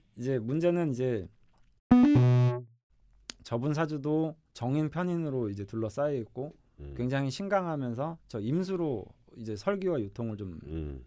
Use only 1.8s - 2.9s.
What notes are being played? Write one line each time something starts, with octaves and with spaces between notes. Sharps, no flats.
B3
D4
B2